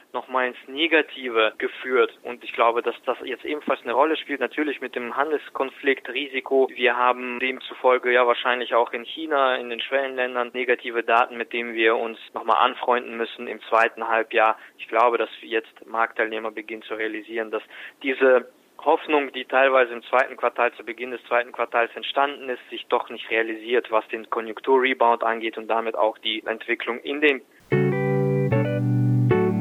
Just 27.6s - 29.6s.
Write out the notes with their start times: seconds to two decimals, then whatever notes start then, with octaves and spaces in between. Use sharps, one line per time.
27.72 C#3 G3 C#4 F#4 A4
27.92 G4 B4
28.51 B2 G3 D4 A4 C#5
28.65 B4 D5
29.31 A2 F#3 A3 D4 F#4 A4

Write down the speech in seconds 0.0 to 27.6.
nochmal ins Negative geführt. Und ich glaube, dass das jetzt ebenfalls eine Rolle spielt, natürlich mit dem Handelskonflikt, Risiko. Wir haben demzufolge ja wahrscheinlich auch in China, in den Schwellenländern negative Daten, mit denen wir uns nochmal anfreunden müssen im zweiten Halbjahr. Ich glaube, dass jetzt Marktteilnehmer beginnen zu realisieren, dass diese Hoffnung, die teilweise im zweiten Quartal zu Beginn des zweiten Quartals entstanden ist, sich doch nicht realisiert, was den Konjunkturrebound angeht und damit auch die Entwicklung in den